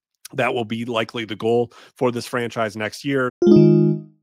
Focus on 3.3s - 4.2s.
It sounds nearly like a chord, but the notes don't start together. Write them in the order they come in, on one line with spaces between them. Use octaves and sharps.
F4 G#3 D#4 D#3